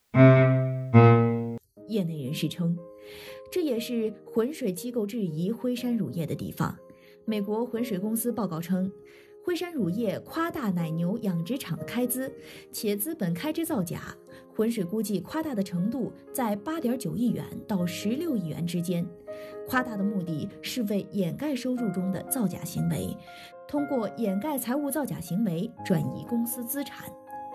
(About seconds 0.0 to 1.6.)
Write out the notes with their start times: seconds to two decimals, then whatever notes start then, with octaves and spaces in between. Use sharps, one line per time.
0.14 C3
0.93 A#2